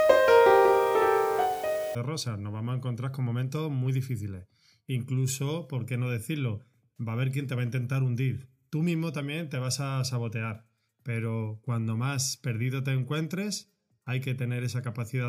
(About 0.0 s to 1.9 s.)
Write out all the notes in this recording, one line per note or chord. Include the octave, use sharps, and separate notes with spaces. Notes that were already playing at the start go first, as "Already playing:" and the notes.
Already playing: D#5
C5
A#4
G4
G4
A4
G4
F#5
D#5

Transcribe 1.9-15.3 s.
de rosas. Nos vamos a encontrar con momentos muy difíciles. Incluso, ¿por qué no decirlo? Va a haber quien te va a intentar hundir. Tú mismo también te vas a sabotear. Pero cuando más perdido te encuentres, hay que tener esa capacidad